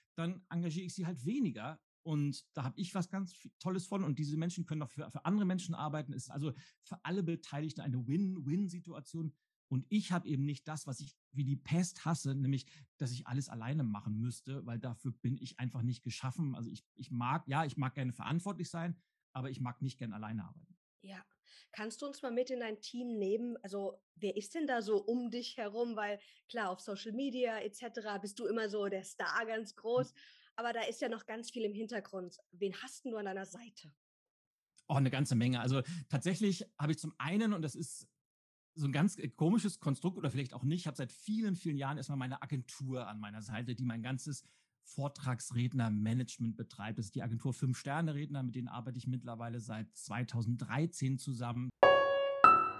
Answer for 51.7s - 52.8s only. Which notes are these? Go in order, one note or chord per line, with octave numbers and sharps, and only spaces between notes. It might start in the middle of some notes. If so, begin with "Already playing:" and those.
C#5
E6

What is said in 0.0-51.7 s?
dann engagiere ich sie halt weniger. Und da habe ich was ganz Tolles von und diese Menschen können auch für, für andere Menschen arbeiten. Es ist also für alle Beteiligten eine Win-Win-Situation. Und ich habe eben nicht das, was ich wie die Pest hasse, nämlich, dass ich alles alleine machen müsste, weil dafür bin ich einfach nicht geschaffen. Also ich, ich mag, ja, ich mag gerne verantwortlich sein, aber ich mag nicht gerne alleine arbeiten. Ja. Kannst du uns mal mit in dein Team nehmen? Also, wer ist denn da so um dich herum? Weil klar, auf Social Media etc. bist du immer so der Star ganz hm. groß, aber da ist ja noch ganz viel im Hintergrund. Wen hast du an deiner Seite? Oh, eine ganze Menge. Also tatsächlich habe ich zum einen, und das ist so ein ganz komisches Konstrukt oder vielleicht auch nicht, ich habe seit vielen, vielen Jahren erstmal meine Agentur an meiner Seite, die mein ganzes Vortragsredner-Management betreibt. Das ist die Agentur Fünf Sterne Redner, mit denen arbeite ich mittlerweile seit 2013 zusammen,